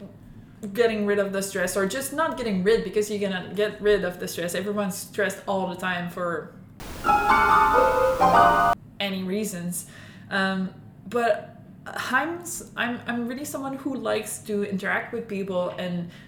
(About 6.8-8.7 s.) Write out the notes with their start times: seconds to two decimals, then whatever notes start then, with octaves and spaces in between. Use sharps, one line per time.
7.04 G#5 E6 F6
7.29 A5 C6 D6 F6 F#6 C#7
7.49 A5 D6 D#6
7.74 B4 C5
8.20 A#1 G5 C6
8.33 F5 A#5 D6 D#6 F#6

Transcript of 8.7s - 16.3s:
any reasons um, but I'm, I'm i'm really someone who likes to interact with people and